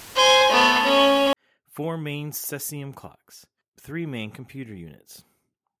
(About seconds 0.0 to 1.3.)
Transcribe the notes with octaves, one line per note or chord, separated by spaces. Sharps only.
C5 G#5
A3 B3
C#4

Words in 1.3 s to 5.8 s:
four main cesium clocks, three main computer units.